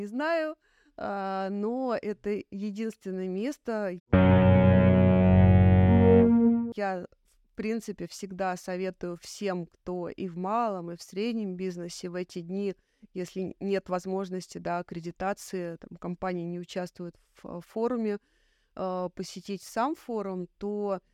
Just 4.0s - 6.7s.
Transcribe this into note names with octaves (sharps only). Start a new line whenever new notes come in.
G1 F#2 B2
F#1 A2
A#3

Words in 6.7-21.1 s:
Я, в принципе, всегда советую всем, кто и в малом, и в среднем бизнесе в эти дни, если нет возможности, да, аккредитации, там, компании не участвуют в э, форуме, э, посетить сам форум, то